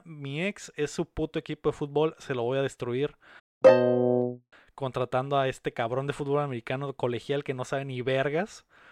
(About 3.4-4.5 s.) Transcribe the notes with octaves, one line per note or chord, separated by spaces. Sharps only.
B2 C5 D#5 A5